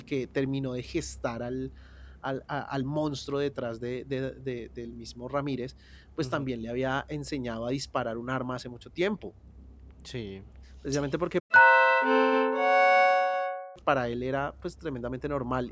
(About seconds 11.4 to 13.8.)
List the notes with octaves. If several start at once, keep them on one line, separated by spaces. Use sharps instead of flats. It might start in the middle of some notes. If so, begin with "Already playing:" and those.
C5 E5 A#5 F#6
C4 A4
C#5 F#5